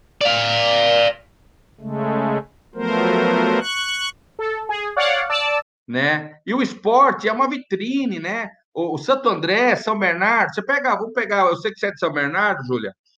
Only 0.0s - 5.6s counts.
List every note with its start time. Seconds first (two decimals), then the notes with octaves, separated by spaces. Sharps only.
0.21 D5 F5
1.80 C#3 G#3 A3
2.75 F3 F#3 A3 B3 A#4 C5
3.59 C#6 F#6
4.39 A4
4.69 G#4
4.96 C#5 D5 F5 F#5
5.29 D5 A5 E6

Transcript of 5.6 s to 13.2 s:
né? E o esporte é uma vitrine, né? O, o Santo André, São Bernardo, você pega, vou pegar, eu sei que você é de São Bernardo, Júlia.